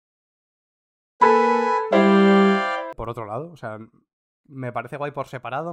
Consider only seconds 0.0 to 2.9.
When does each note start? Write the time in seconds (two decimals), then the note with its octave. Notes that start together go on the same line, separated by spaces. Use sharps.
1.21 A#3 A4 B4 G#5 B5
1.92 G3 E4 C5 D5 F5 G5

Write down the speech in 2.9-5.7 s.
Por otro lado. O sea, me parece guay por separado.